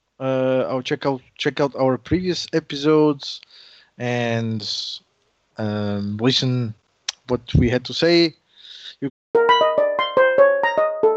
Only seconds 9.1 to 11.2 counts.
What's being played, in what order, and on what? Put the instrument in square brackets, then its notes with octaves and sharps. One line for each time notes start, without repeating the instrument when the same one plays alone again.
[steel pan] A#4
B5
D#5
D5
C6
C5
C#5
A#5
D#5
A4